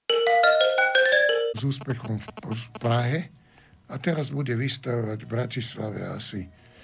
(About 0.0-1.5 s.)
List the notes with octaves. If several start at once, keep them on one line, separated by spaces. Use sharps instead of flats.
A#4
F5
D#5 F6
C5
G5 F#6
C5 G6
A6
D5 G#6
A#4